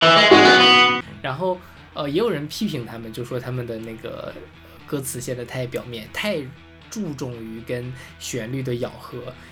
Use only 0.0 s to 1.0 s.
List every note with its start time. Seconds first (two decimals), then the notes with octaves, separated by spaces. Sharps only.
0.02 E3
0.16 G#3
0.31 G#3 F#4
0.45 B3
0.60 B3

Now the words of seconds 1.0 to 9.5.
然后呃，也有人批评他们，就说他们的那个呃歌词写的太表面，太注重于跟旋律的咬合，